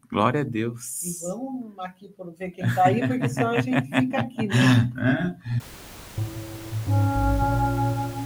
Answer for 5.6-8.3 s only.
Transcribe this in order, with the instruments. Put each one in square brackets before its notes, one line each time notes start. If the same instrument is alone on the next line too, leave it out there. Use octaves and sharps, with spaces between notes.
[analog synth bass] A2
[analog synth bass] G#2 [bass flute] C#4
[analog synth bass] A1
A#2